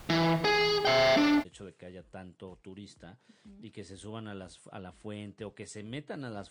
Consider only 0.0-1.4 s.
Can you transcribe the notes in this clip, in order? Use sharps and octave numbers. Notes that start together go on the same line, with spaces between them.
E3
G#4
E5 G5
D4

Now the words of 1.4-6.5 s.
hecho de que haya tanto turista y que se suban a, las, a la fuente o que se metan a las